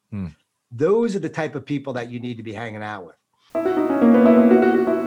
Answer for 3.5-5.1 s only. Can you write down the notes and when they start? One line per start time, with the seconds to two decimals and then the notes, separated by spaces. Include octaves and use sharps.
3.55 E4
3.65 F#4
3.77 D#4
3.90 C#4
4.02 A#3
4.14 B3
4.26 E4
4.37 E4
4.51 F#4
4.62 F#4
4.74 F#4
4.87 E4